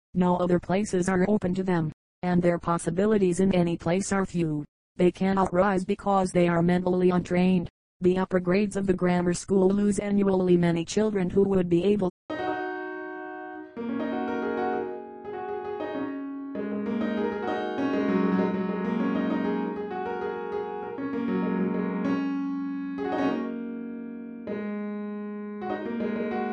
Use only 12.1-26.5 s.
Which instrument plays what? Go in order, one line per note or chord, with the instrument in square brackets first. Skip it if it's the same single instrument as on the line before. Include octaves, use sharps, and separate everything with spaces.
[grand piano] D#4
F#4
D#4
A#3
C#4
D#4
F#4
A#4
G#4
F#4
G#4
G#4
F#4
G#4
G#4
D#4
C#4
G#3
G#3
A#3
D#4
G#4
A#4
G#4
F#4
D#4
C#4
G#3
F#3
G#3
F#3
G#3
F#3
G#3
A#3
C#4
D#4
D#4
G#4
G#4
F#4
A#4
G#4
G#4
A#4
C#4
A#3
F#3
G#3
F#3
G#3
A#3
C#4
G#4
F#4
D#4
C#4
A#3
G#3
F#4
D#4
A#3
G#3
G#3
F#4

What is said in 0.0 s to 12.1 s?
No other places are open to them, and their possibilities in any place are few. They cannot rise because they are mentally untrained. The upper grades of the grammar school lose annually many children who would be able